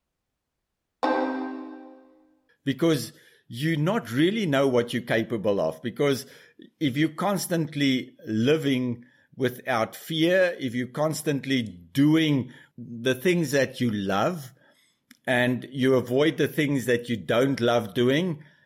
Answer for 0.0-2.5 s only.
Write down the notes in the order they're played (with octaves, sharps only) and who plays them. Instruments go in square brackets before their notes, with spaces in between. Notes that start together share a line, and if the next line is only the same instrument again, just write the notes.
[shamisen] C4 D#4 G4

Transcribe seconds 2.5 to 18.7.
because you not really know what you're capable of. Because if you're constantly living without fear, if you're constantly doing the things that you love and you avoid the things that you don't love doing,